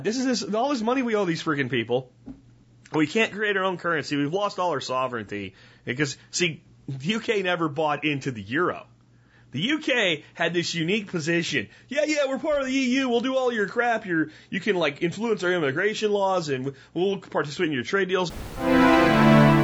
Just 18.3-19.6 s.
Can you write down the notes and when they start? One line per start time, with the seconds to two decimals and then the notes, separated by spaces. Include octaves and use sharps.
18.55 F3 C4 E4 B4
18.97 D3 A3 E4